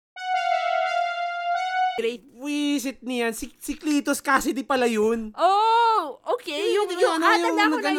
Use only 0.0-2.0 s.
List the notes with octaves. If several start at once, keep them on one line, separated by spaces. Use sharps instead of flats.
F#5
F5
E5
F5
F#5